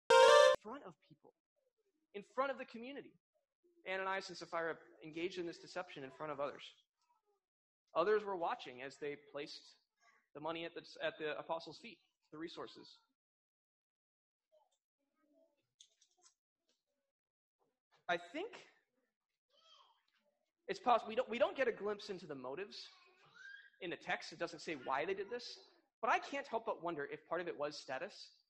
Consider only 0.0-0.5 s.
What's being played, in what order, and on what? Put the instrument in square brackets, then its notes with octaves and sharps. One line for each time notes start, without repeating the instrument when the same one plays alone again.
[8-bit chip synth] A#4 C5
C#5
C5 D5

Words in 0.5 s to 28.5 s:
front of people, in front of the community. Ananias and Sapphira engaged in this deception in front of others. Others were watching as they placed the money at the, at the apostles' feet, the resources. I think it's possible we don't, we don't get a glimpse into the motives in the text. It doesn't say why they did this. But I can't help but wonder if part of it was status.